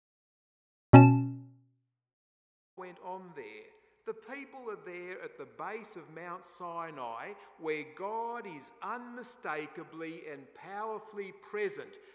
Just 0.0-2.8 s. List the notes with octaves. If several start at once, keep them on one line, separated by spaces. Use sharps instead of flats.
B2 C#4 A5 E7